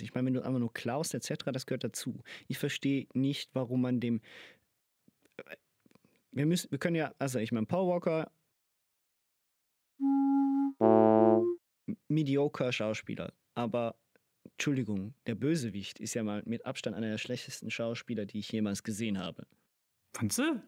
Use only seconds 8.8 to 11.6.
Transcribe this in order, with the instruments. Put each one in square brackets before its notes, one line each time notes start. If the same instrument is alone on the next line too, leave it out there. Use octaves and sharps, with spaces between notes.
[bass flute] C#4
[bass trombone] A2 [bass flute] F#4
[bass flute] F4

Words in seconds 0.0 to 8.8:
Ich meine, wenn du einfach nur klaust etc., das gehört dazu. Ich verstehe nicht, warum man dem. Wir müssen, wir können ja, also ich meine, Paul Walker,